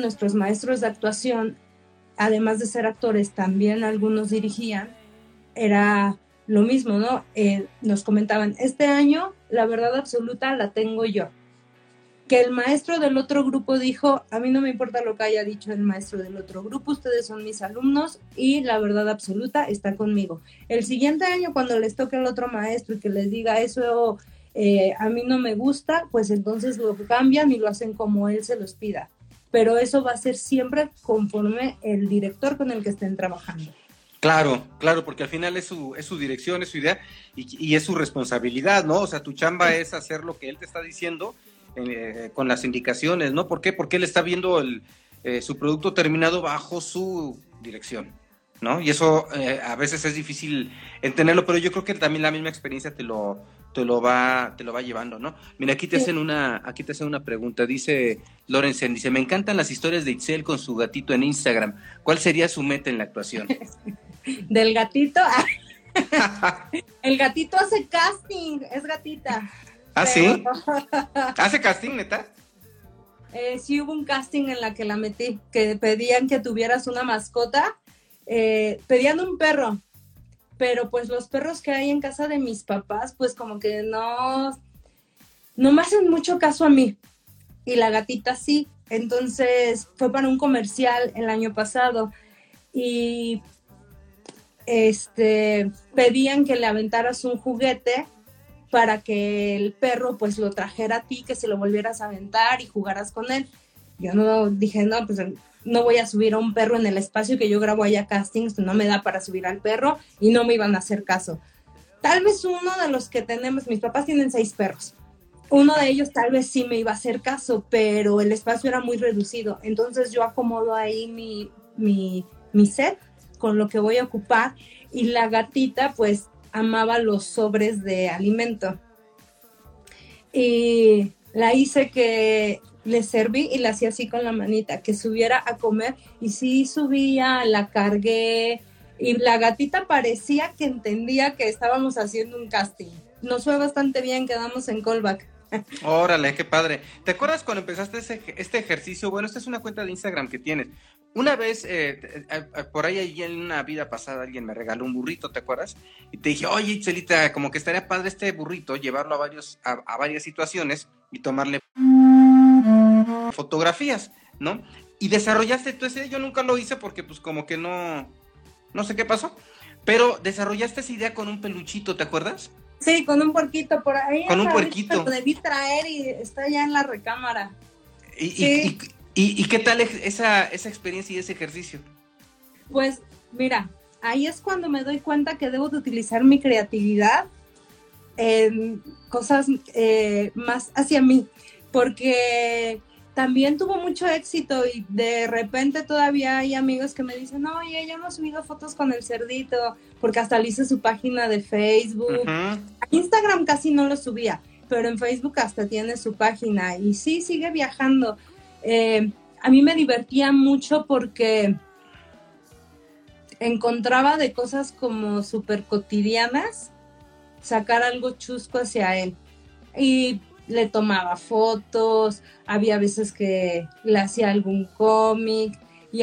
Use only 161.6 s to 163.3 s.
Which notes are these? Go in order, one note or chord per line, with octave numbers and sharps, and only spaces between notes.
C4
A3
A#3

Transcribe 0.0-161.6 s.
nuestros maestros de actuación, además de ser actores, también algunos dirigían, era lo mismo, ¿no? Eh, nos comentaban, este año la verdad absoluta la tengo yo. Que el maestro del otro grupo dijo, a mí no me importa lo que haya dicho el maestro del otro grupo, ustedes son mis alumnos y la verdad absoluta está conmigo. El siguiente año, cuando les toque el otro maestro y que les diga eso eh, a mí no me gusta, pues entonces lo cambian y lo hacen como él se los pida. Pero eso va a ser siempre conforme el director con el que estén trabajando. Claro, claro, porque al final es su, es su dirección, es su idea y, es su responsabilidad, ¿no? O sea, tu chamba es hacer lo que él te está diciendo eh, con las indicaciones, ¿no? ¿Por qué? Porque él está viendo el, eh, su producto terminado bajo su dirección, ¿no? Y eso a veces es difícil entenderlo, pero yo creo que también la misma experiencia te lo, te lo va, te lo va llevando, ¿no? Mira, aquí te hacen una, aquí te hacen una pregunta, dice Lorenzen, dice, me encantan las historias de Itzel con su gatito en Instagram. ¿Cuál sería su meta en la actuación? Del gatito. El gatito hace casting, es gatita. ¿Ah, sí? ¿Hace casting, neta? Eh, sí hubo un casting en la que la metí, que pedían que tuvieras una mascota, eh, pedían un perro, pero pues los perros que hay en casa de mis papás, pues como que no, no me hacen mucho caso a mí. Y la gatita sí. Entonces fue para un comercial el año pasado y este pedían que le aventaras un juguete para que el perro pues lo trajera a ti, que se lo volvieras a aventar y jugaras con él. Yo no dije, no, pues no voy a subir a un perro en el espacio que yo grabo allá castings, no me da para subir al perro y no me iban a hacer caso. Tal vez uno de los que tenemos, mis papás tienen seis perros. Uno de ellos tal vez sí me iba a hacer caso, pero el espacio era muy reducido. Entonces yo acomodo ahí mi, mi, mi set con lo que voy a ocupar y la gatita pues amaba los sobres de alimento. Y la hice que le serví y la hacía así con la manita, que subiera a comer y sí subía, la cargué y la gatita parecía que entendía que estábamos haciendo un casting. Nos fue bastante bien, quedamos en callback. Órale, qué padre. ¿Te acuerdas cuando empezaste este ejercicio? Bueno, esta es una cuenta de Instagram que tienes. Una vez, eh, eh, eh, por ahí en una vida pasada, alguien me regaló un burrito, ¿te acuerdas? Y te dije, oye, Chelita, como que estaría padre este burrito, llevarlo a, varios, a, varias situaciones y tomarle